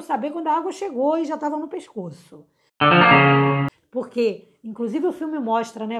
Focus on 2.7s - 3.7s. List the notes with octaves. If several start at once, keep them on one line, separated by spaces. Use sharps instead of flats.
D3
F3
A#3
C#3